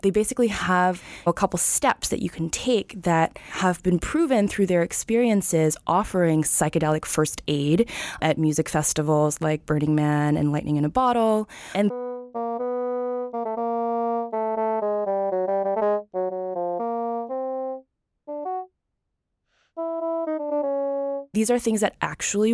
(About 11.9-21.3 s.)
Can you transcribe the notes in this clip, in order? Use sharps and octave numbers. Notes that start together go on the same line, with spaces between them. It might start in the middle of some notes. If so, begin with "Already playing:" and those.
Already playing: B3
A#3
B3
A#3
A3
A#3
A3
A3
G#3
G3
F#3
G3
G3
A3
G#3
F#3
F#3
F3
A#3
C4
D4
F#4
E4
E4
D#4
D4
D4
C#4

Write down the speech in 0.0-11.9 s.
they basically have a couple steps that you can take that have been proven through their experiences offering psychedelic first aid at music festivals like Burning Man and Lightning in a Bottle. And